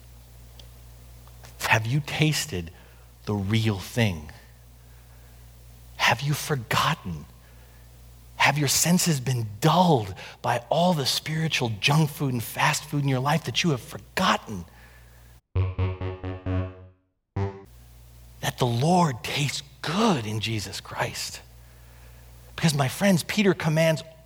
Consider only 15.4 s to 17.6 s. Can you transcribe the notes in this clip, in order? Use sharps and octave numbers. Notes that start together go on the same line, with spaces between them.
F#2
F#2
F#2
F#2
F#2
G2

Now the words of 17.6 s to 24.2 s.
that the Lord tastes good in Jesus Christ? Because, my friends, Peter commands